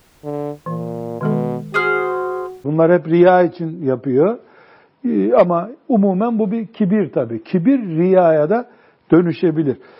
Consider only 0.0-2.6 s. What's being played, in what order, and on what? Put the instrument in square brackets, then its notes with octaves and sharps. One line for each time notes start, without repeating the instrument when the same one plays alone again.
[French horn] D3
[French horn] A#2 [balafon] E3
[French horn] B2 [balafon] D#3 G#3 A4
[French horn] F#4 [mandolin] G#4 C5 F6